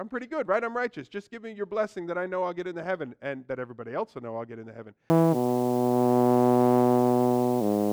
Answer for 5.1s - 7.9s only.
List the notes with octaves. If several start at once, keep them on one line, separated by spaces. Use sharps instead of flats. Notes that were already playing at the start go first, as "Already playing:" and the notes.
Already playing: E3
B2
G#2